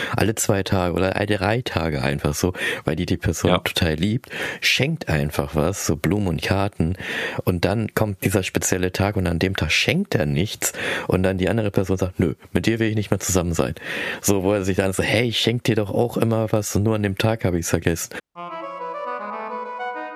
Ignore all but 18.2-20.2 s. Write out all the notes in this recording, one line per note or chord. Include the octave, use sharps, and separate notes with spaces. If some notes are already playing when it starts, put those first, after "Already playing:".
F3
E4
C#5
B4
D5
B3
G#3
A3
B4
B4
F#5
D#4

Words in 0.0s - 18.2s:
alle zwei Tage oder alle drei Tage einfach so, weil die die Person ja. total liebt, schenkt einfach was, so Blumen und Karten und dann kommt dieser spezielle Tag und an dem Tag schenkt er nichts und dann die andere Person sagt, nö, mit dir will ich nicht mehr zusammen sein. So, wo er sich dann so, hey, ich schenk dir doch auch immer was und nur an dem Tag habe ich es vergessen.